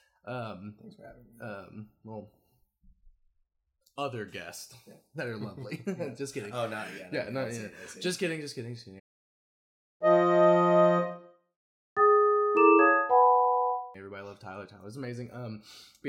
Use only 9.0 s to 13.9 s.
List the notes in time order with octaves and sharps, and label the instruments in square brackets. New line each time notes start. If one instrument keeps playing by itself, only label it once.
[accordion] F3 D#5
[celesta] G#4 G5 D#6 A6
E4 G#4 A4 A#5 D6 E7
C#5 F5 A5 D#6 G#6
B4 F#5 G#5 B5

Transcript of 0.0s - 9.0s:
Um, Thanks for having me. um, well, other guests Yeah. that are lovely. just kidding. oh, not yet. yeah, no, I see, yeah. I see. Just kidding, just kidding, just kidding.